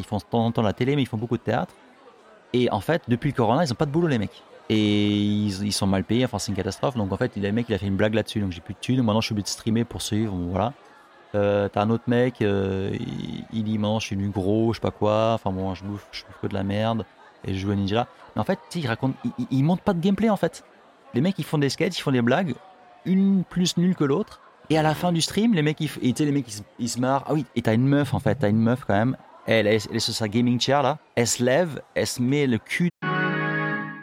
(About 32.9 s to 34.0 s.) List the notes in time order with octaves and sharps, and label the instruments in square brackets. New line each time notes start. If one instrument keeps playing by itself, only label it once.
[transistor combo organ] D#3 F#3 G#3 C#4 F#4